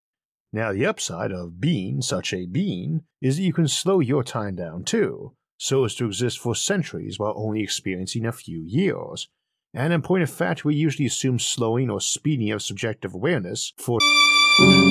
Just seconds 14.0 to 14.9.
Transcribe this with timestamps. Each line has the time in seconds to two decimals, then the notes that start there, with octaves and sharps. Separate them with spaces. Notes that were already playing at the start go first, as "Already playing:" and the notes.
Already playing: D4 D6
14.59 F#2 C#3 G3